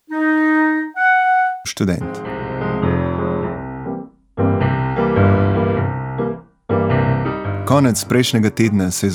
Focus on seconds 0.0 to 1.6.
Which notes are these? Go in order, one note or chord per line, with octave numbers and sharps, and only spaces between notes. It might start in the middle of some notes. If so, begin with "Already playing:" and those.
D#4
F#5